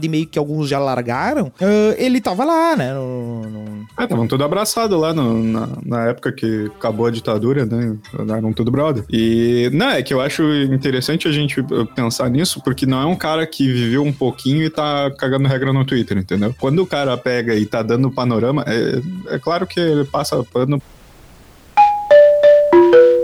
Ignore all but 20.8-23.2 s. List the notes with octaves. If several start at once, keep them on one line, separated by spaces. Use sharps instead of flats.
G#5
D5
D5
F4
B4